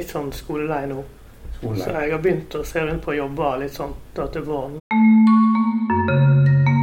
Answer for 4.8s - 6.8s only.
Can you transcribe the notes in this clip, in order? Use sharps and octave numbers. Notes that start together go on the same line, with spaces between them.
A3
C#6
A#3
F#2
C#3
A#6
A#3